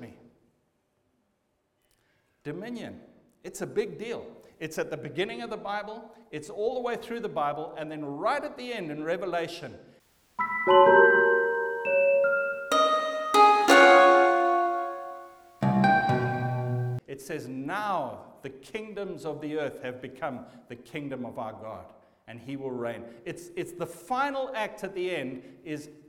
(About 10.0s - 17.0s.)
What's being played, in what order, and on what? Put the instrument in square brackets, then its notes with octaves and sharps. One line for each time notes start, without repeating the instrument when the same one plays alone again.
[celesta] B5 E6 B6
F#4 C#5 A5 C6 F#7
G4 A#4 A#5 G6
C#5 E7
F6
[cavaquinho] D#5
G#4
F4 C#5 F#5 C#6
[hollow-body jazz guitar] C2
G5
B2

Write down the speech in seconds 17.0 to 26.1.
it says, Now the kingdoms of the earth have become the kingdom of our God, and he will reign. It's, it's the final act at the end is